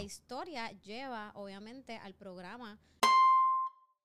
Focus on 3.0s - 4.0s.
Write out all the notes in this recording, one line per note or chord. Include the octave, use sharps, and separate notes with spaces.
C6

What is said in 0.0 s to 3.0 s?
la historia lleva obviamente al programa